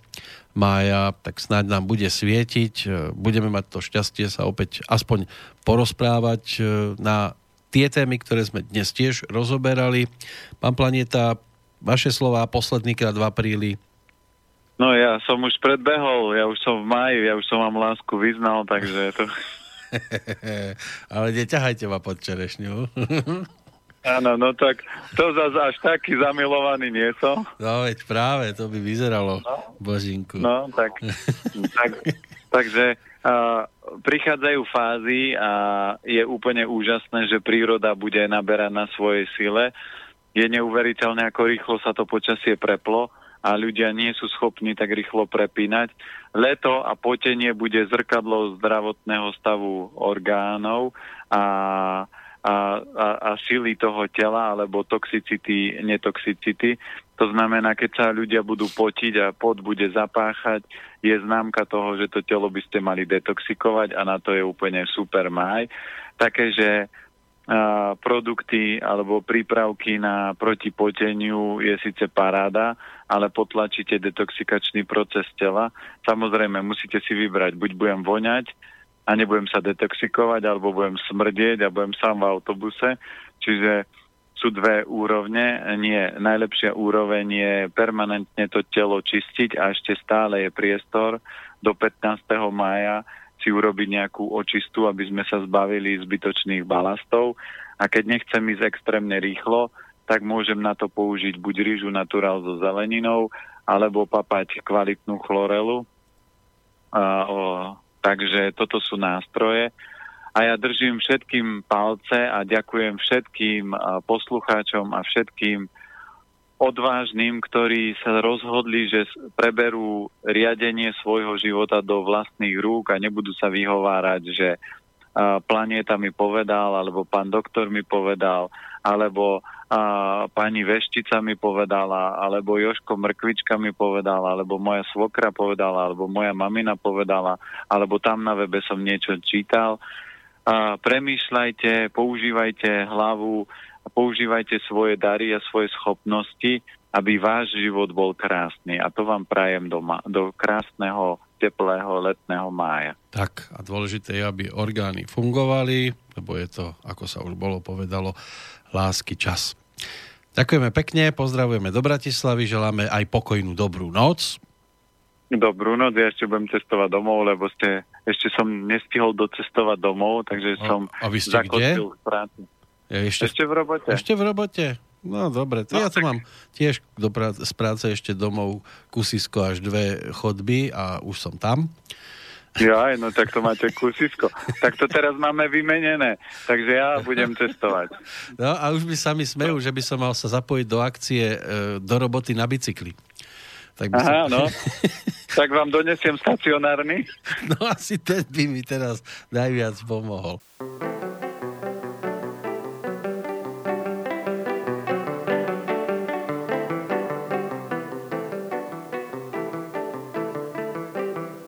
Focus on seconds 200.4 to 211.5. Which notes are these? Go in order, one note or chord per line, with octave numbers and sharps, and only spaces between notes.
C3
E3 A3 C4
F#3
C4 F#4
B2
G3 C4
B2
F#3 A3 D4
B2
A3 E4 G4
C3
F#3 B3
G3
D4 G4
C3
G3 D4 F#4
G3
C4 E4
G3
B3 E4 G4
B2
F#3 C4 F#4
D3
G3 B3 D4
F#3
A3 D4 F#4
G3
D4 F#4
D3
A3 C4 E4
E3
G3 B3 D4 F#4
D3
G3 C4 F#4
C3
E3 B3
C3
E3 A3 C4
G3
B3 D4 F#4
E3
B3 F#4
C3
E3 A3 E4 G4
E3
A3 D4 G4
C3
E3 A3 E4
D3
A3 E4
E3
G3 C4 G4
E3